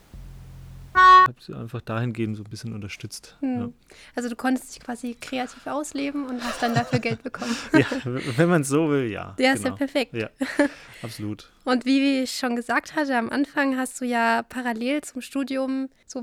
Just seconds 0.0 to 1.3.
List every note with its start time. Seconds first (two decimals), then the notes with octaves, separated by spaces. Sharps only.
0.14 F1
0.96 G1 F#4 C#6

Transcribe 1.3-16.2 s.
habe sie einfach dahingehend so ein bisschen unterstützt. Hm. Ja. Also du konntest dich quasi kreativ ausleben und hast dann dafür Geld bekommen. ja, wenn man es so will, ja. Ja, ist ja genau. perfekt. Ja, absolut. Und wie ich schon gesagt hatte, am Anfang hast du ja parallel zum Studium so